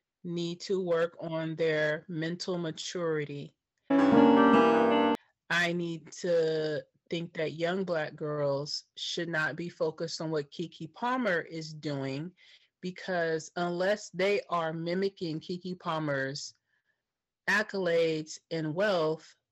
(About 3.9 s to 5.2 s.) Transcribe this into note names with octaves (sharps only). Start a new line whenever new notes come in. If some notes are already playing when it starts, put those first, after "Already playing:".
Already playing: E3 C#4
G2
A#3
C#4 D4
G3
E3 A#3
G2
D4